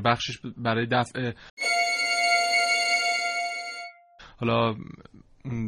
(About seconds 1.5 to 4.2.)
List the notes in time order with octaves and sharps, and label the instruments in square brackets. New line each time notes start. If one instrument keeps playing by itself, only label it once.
[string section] F5 C#7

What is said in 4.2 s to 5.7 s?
حالا